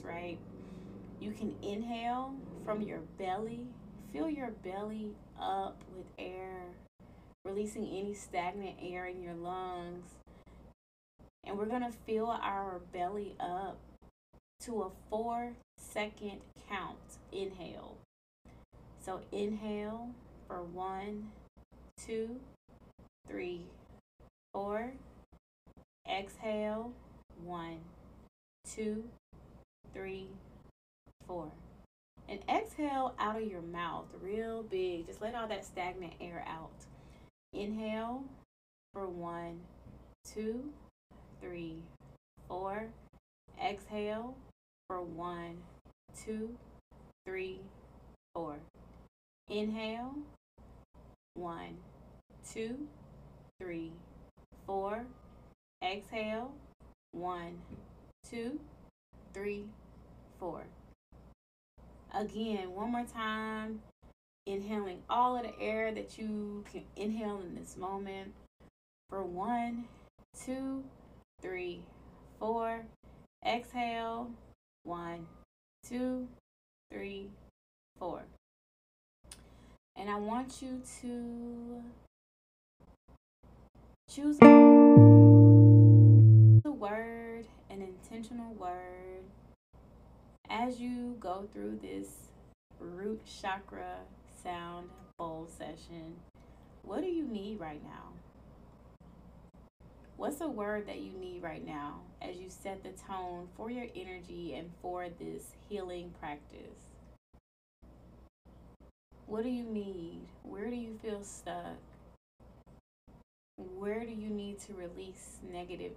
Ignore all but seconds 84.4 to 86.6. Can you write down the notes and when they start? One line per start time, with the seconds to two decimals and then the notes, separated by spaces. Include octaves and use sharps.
84.42 A#3 D4
84.97 A2